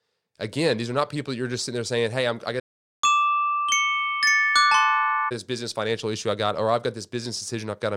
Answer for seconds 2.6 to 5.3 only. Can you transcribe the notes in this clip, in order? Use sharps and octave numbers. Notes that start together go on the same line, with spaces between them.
D6 E7
C#7 G7
A6 C#7
D6 F#6
A5 C6